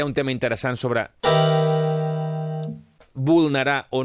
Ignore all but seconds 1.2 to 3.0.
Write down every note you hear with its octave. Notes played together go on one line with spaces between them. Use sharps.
D#3 E4 G4 A#4 B4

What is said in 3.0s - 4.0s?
vulnerar o